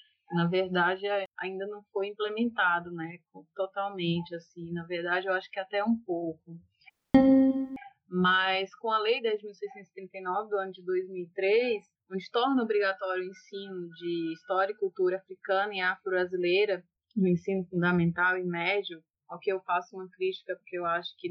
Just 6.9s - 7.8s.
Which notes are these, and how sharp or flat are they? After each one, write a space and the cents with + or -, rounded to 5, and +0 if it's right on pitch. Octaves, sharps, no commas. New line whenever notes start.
C4 +30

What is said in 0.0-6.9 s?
Na verdade, é, ainda não foi implementado, né, totalmente, assim, na verdade, eu acho que até um pouco.